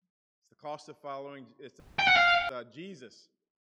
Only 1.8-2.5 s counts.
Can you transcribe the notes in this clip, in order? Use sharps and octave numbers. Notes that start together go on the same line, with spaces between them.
G5
F#5
F5